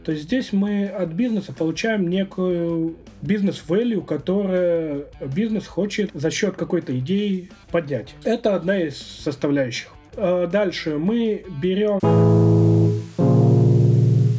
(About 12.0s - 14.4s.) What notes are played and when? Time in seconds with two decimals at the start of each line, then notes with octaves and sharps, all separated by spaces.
12.03 A2 E3 E4 G#4
13.19 A#2 C#3 F3